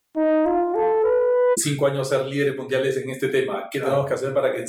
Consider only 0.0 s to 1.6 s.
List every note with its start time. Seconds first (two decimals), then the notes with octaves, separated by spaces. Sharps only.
0.16 D#4
0.45 F4
0.74 A4
1.04 B4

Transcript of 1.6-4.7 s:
cinco años ser líderes mundiales en este tema, qué tenemos que hacer para que en